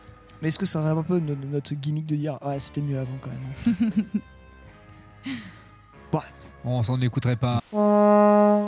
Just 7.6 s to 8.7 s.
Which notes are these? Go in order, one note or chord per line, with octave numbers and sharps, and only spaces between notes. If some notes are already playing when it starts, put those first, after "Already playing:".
G#3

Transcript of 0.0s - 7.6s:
Mais est-ce que c'est un peu no- notre gimmick de dire ouais c'était mieux avant quand même Bon, on s'en écouterait pas.